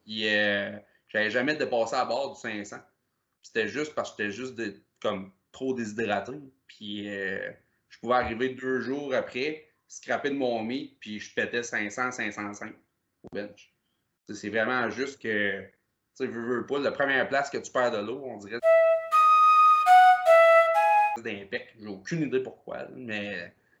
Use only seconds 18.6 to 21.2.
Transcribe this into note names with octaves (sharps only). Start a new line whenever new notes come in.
E5
D#6
F#5
E5
G#5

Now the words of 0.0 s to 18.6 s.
euh, j'avais jamais dépassé à bord du 500. Puis C'était juste parce que j'étais juste de- comme trop déshydraté. Puis euh, je pouvais arriver deux jours après, scraper de mon meat, puis je pétais 500, 505 au bench. C'est vraiment juste que, tu sais, veux, veux pas, la première place que tu perds de l'eau, on dirait